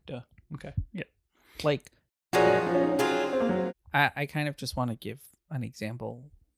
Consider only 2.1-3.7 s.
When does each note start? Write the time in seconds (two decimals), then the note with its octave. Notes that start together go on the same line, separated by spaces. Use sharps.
2.33 A#2 F3 G#3 C#4 F#4
2.46 F#3
2.49 F3
2.67 F3
2.75 C#4
2.83 D#4
2.92 C#4
2.99 F#3 C4 F4 G#4
3.33 C4
3.40 A#3
3.49 F#3